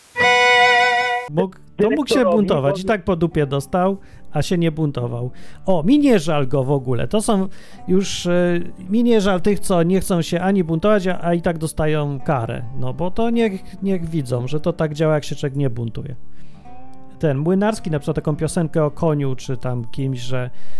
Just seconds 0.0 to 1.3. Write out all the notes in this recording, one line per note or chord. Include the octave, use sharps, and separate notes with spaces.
B4 F#5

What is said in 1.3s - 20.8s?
Mógł, to mógł się buntować. I tak po dupie dostał, a się nie buntował. O, mi nie żal go w ogóle. To są już. E, mi nie żal tych, co nie chcą się ani buntować, a, a i tak dostają karę. No bo to niech, niech widzą, że to tak działa, jak się człowiek nie buntuje. Ten Młynarski napisał taką piosenkę o koniu, czy tam kimś, że